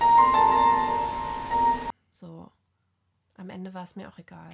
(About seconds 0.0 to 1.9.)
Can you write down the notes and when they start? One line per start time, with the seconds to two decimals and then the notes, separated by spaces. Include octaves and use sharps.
0.01 A#5
0.18 C6
0.34 A5
0.51 A#5
1.51 A#5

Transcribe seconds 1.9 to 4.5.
So. am Ende war es mir auch egal.